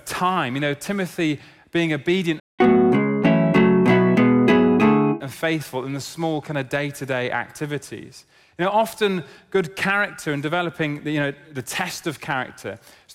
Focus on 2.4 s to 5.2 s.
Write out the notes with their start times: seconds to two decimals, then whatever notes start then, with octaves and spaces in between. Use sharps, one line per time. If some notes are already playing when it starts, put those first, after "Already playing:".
2.60 A2 F#3 B3 F#4
2.92 C#2 C#3 G#3
3.23 F#2 E3 A3 C#4 E4
3.54 C#3 F#3 A3
3.86 B2 F#3 B3 E4
4.17 B2 G#3 B3
4.48 G#2 F#3 B3 E4 G#4
4.80 D3 A3 E4 G#4